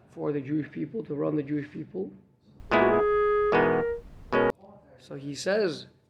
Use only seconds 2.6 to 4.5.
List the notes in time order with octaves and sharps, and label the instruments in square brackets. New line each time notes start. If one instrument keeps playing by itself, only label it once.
[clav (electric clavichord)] A#2 G#3 B3 E4 [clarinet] G#4
[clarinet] F#4
G#4
[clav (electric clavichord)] E2 B2 G#3 B3 D#4 [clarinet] A#4
[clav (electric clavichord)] B2 G#3 C#4 [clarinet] A#4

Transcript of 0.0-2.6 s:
for the Jewish people to run the Jewish people,